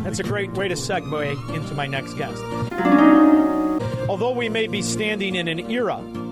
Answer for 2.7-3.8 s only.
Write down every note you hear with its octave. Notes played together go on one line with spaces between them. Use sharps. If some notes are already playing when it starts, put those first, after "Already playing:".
F4
F#3
D4
C#4
D#4